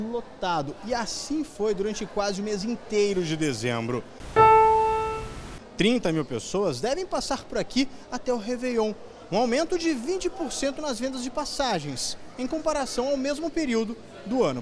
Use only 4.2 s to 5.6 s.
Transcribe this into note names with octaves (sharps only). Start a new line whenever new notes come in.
A4